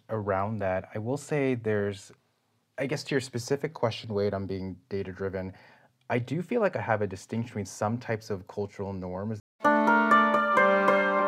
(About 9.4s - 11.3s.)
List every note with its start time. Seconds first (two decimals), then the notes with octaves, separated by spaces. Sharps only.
9.64 A3 D4
9.87 A#4
10.11 D5
10.34 D5
10.57 G3 C5
10.88 C5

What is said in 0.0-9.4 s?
around that. I will say there's, I guess to your specific question, Wade, on being data driven, I do feel like I have a distinction between some types of cultural norms